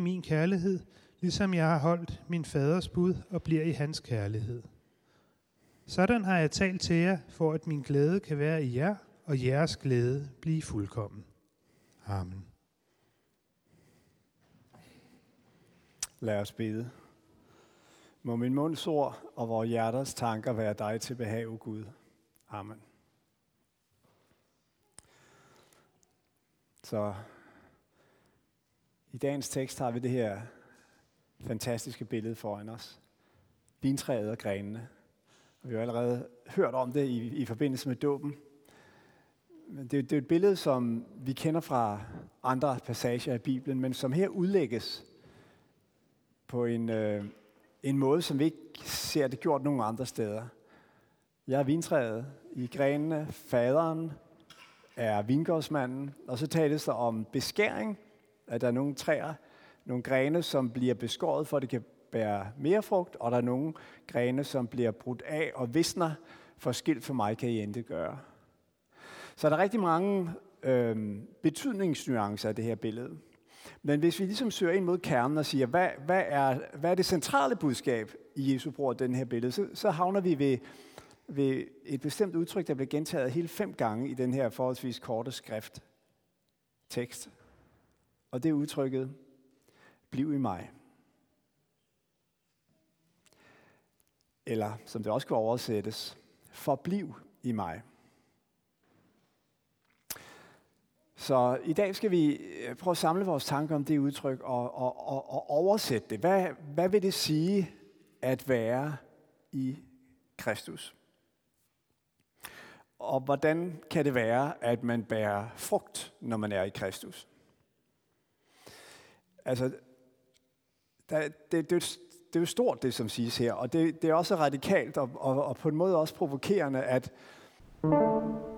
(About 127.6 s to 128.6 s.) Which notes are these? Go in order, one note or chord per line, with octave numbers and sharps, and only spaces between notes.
D#3
D4
A3